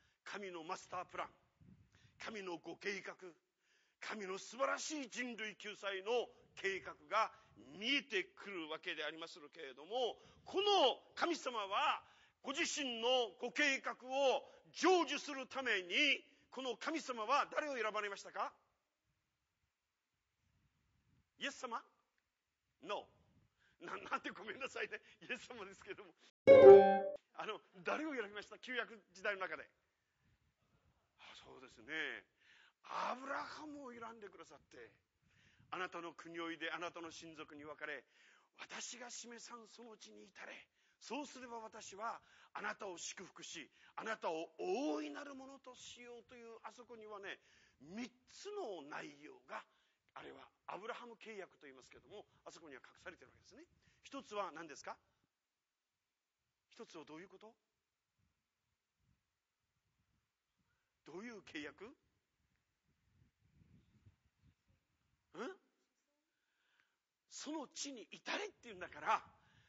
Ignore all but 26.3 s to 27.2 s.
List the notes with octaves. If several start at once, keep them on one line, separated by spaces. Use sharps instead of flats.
C#5
C5
G4
G3